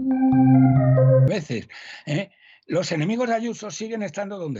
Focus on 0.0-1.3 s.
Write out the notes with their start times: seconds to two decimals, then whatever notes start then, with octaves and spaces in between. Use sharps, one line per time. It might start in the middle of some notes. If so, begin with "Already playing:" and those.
Already playing: C4
0.11 G5
0.32 C3 G5
0.54 F5
0.76 C3 D#5
0.97 C5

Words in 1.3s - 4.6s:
veces, ¿eh? los enemigos de Ayuso siguen estando donde